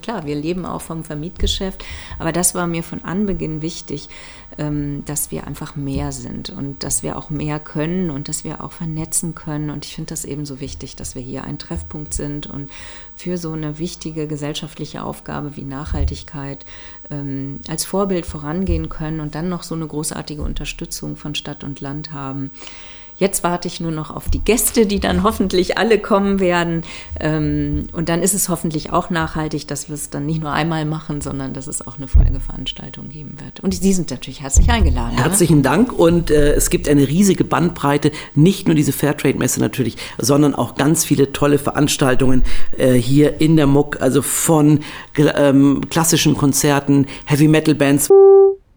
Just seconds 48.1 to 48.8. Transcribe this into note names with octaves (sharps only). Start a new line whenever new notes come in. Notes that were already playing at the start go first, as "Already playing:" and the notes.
Already playing: G4